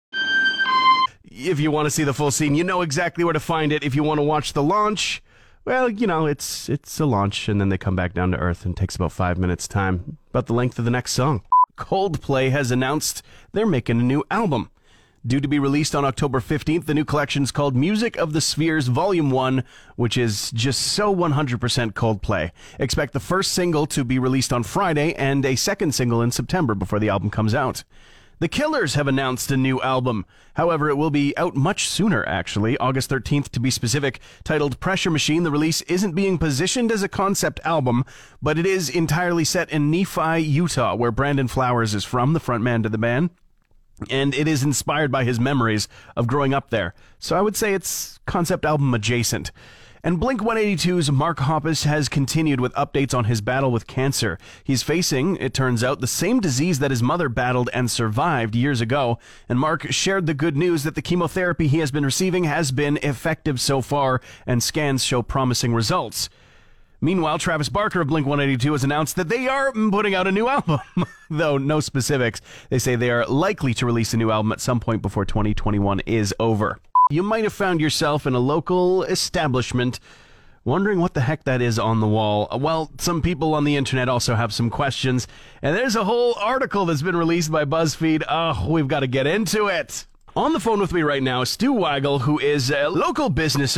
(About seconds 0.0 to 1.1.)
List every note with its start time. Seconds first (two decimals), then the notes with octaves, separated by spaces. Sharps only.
0.15 G6
0.68 C6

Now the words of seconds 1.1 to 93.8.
if you want to see the full scene, you know exactly where to find it. If you want to watch the launch, well, you know, it's it's a launch, and then they come back down to Earth, and takes about five minutes' time, about the length of the next song. Coldplay has announced they're making a new album. Due to be released on October 15th, the new collection is called Music of the Spheres Volume 1, which is just so 100% Coldplay. Expect the first single to be released on Friday and a second single in September before the album comes out. The Killers have announced a new album. However, it will be out much sooner, actually, August 13th to be specific. Titled Pressure Machine, the release isn't being positioned as a concept album, but it is entirely set in Nephi, Utah, where Brandon Flowers is from, the frontman to the band and it is inspired by his memories of growing up there. So I would say it's concept album adjacent. And Blink 182's Mark Hoppus has continued with updates on his battle with cancer. He's facing, it turns out, the same disease that his mother battled and survived years ago. And Mark shared the good news that the chemotherapy he has been receiving has been effective so far, and scans show promising results. Meanwhile, Travis Barker of Blink 182 has announced that they are putting out a new album, though no specifics. They say they are likely to release a new album at some point before 2021 is over. You might have found yourself in a local establishment wondering what the heck that is on the wall. Well, some people on the internet also have some questions, and there's a whole article that's been released by BuzzFeed. Oh, we've got to get into it. On the phone with me right now, is Stu Weigel, who is a local business